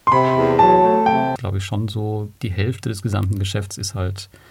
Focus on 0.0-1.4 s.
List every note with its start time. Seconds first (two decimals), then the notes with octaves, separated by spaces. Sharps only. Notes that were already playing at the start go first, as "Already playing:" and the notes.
0.07 C6
0.12 C3 B5
0.36 E2
0.59 F#3 A5
0.82 A3
1.06 C3 G5